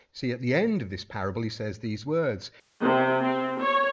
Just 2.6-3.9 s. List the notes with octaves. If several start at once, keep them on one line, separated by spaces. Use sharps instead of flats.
C3
C4
C#5